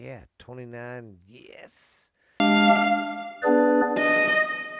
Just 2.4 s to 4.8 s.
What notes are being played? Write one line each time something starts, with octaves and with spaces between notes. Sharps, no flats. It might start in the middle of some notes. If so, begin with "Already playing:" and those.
Already playing: G#3 D4 G4 F5
B3 D4 G#4 B4 D5
D#5